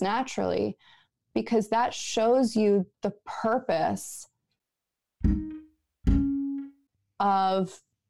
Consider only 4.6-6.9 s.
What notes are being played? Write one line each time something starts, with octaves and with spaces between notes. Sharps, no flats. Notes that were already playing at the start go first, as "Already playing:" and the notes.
D#4
C#4